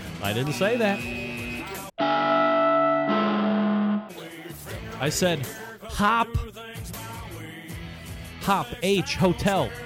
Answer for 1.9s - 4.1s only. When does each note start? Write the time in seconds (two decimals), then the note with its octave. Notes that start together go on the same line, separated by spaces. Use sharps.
2.00 D3 D4 E5 G#5
3.09 G#3 F4 A4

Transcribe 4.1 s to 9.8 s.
I said Hop. Hop H Hotel.